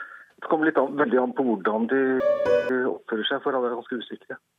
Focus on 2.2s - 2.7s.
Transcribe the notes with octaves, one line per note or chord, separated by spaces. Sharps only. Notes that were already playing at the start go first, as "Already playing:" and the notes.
Already playing: C#5 D5
B4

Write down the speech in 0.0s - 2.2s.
Det kommer litt an, veldig an på hvordan de